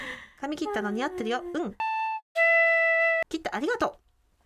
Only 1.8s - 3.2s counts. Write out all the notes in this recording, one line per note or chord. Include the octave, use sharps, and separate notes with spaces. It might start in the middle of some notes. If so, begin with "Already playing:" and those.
Already playing: A5
E5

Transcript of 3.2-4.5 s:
切った。ありがとう。